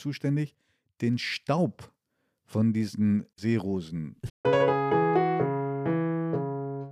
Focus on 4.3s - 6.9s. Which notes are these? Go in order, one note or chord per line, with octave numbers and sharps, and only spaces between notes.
C#3 B4
C#5
B4
G#4
E3 G#4
F#4
C#3
E3
C#3